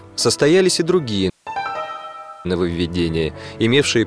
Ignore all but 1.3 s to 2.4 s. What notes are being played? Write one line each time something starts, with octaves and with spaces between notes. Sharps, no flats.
A5
G5
E6
D#5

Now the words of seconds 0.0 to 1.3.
состоялись и другие